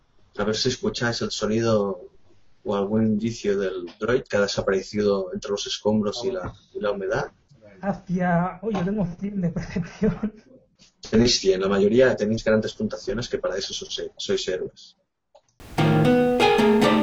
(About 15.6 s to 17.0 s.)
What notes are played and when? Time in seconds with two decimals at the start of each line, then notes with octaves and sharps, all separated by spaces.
15.78 A2 D#3 F3 A#3
16.05 B3
16.40 G#4 A#4 G5 G#5
16.58 A3 A#3 G#4
16.81 A3 B3 D#4 G4 C5 D5